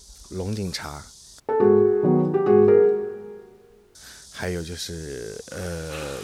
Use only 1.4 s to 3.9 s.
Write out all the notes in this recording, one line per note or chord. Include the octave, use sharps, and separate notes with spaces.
A4
G#2 F#4 G#4
D#3 F#3 B3
G4
G#2 F#4 G#4
G#4 A#4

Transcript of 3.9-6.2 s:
还有就是呃